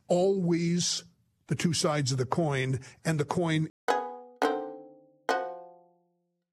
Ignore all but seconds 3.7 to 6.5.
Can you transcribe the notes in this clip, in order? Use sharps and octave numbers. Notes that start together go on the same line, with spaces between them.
B3 G#4
D3 D#3 C4
F3 F#4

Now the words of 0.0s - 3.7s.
always the two sides of the coin, and the coin